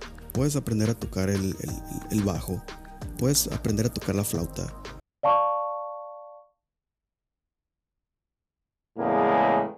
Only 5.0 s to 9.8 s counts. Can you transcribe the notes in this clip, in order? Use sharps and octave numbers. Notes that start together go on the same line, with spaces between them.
D5 F5 A5 C#6
E2 A2 C#3 G#3 A#3